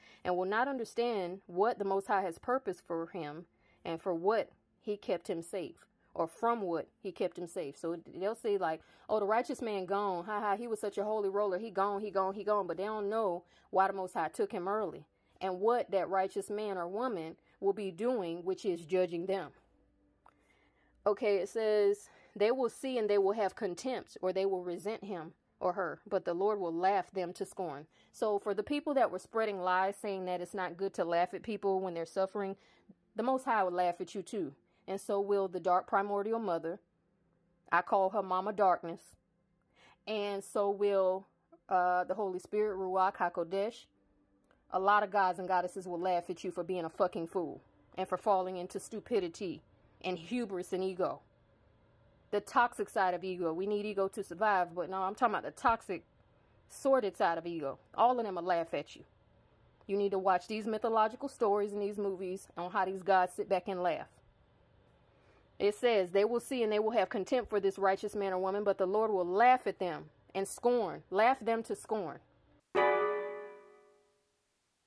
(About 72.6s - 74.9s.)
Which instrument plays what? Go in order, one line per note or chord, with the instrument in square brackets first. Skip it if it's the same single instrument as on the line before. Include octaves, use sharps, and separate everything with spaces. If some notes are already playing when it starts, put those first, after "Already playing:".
[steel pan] F#4 G#4 D5 B5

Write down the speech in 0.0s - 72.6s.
and will not understand what the Most High has purposed for him, and for what he kept him safe, or from what he kept him safe. So they'll say, like, oh, the righteous man gone. Ha ha, he was such a holy roller. He gone, he gone, he gone. But they don't know why the Most High took him early, and what that righteous man or woman will be doing, which is judging them. Okay, it says, they will see and they will have contempt, or they will resent him or her, but the Lord will laugh them to scorn. So, for the people that were spreading lies saying that it's not good to laugh at people when they're suffering, the Most High will laugh at you too. And so will the dark primordial mother. I call her Mama Darkness. And so will uh, the Holy Spirit, Ruach HaKodesh. A lot of gods and goddesses will laugh at you for being a fucking fool and for falling into stupidity and hubris and ego the toxic side of ego. We need ego to survive, but no, I'm talking about the toxic, sordid side of ego. All of them will laugh at you. You need to watch these mythological stories and these movies on how these gods sit back and laugh. It says, They will see and they will have contempt for this righteous man or woman, but the Lord will laugh at them and scorn, laugh them to scorn.